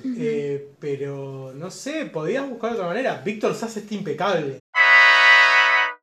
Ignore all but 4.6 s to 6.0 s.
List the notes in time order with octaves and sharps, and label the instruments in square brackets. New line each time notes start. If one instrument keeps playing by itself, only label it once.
[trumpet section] D#4 B4 C#5 E5 F#5 B5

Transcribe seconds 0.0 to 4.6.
eh, pero no sé, podías buscar otra manera. Víctor Sass está impecable.